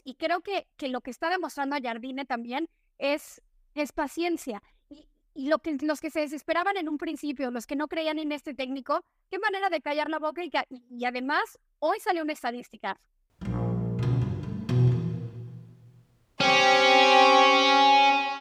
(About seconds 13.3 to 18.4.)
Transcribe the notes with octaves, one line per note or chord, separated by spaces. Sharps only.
A#1 G3
C#2 B2
G2
A3
E2 B2
A#2 E3
C4 C#4 G4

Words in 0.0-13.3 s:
Y creo que, que lo que está demostrando a Jardine también es, es paciencia. Y, y, lo que, los que se desesperaban en un principio, los que no creían en este técnico, qué manera de callar la boca. Y, y además, hoy salió una estadística.